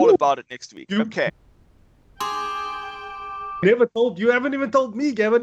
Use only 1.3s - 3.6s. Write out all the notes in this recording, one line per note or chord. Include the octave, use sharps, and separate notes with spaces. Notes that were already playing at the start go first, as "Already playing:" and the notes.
G#4 G5 C6 D6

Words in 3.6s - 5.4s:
Never told. You haven't even told me, Gavin.